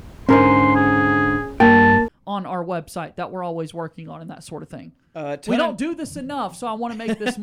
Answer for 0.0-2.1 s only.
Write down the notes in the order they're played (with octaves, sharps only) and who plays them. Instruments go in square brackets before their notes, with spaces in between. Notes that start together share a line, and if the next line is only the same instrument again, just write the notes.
[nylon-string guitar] G#2 D3 D#4 [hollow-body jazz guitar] C#4 A#4 [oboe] C6
[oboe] G#4
[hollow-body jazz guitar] G2 G5 [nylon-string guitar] A#3 [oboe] A5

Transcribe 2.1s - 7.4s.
on our website that we're always working on and that sort of thing. Uh, we don't do this enough, so I want to make this